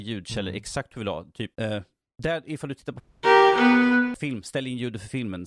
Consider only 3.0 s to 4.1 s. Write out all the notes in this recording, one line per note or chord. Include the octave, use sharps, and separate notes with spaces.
G4 A#4
B3 B4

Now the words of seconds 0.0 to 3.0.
ljudkällor Mm. exakt hur du vill ha. Typ, eh, där, ifall du tittar på